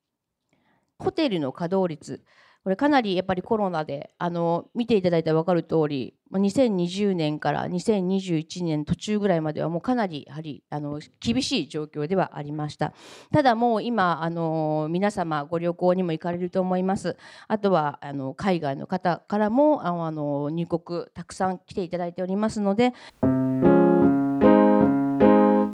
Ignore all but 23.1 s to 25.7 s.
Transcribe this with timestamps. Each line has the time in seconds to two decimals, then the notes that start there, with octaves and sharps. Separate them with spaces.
23.23 C3
23.62 F3 G#3 C#4
24.02 C#3
24.41 G#3 C4 D#4
24.81 C#3
25.20 G#3 C4 D#4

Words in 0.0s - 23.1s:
ホテルの稼働率、これかなりやっぱりコロナであの見ていただいたら分かる通り2020年から2021年途中ぐらいまではもうかなりやはりあの厳しい状況ではありました。ただもう今あの皆様ご旅行にも行かれると思います。あとはあの海外の方からもあの入国たくさん来ていただいておりますので、